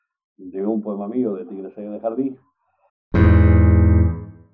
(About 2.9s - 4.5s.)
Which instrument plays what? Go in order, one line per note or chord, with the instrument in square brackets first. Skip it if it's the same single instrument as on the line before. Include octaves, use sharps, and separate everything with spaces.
[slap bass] E2 G#2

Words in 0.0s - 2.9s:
de un poema mío de Tigres el Jardín,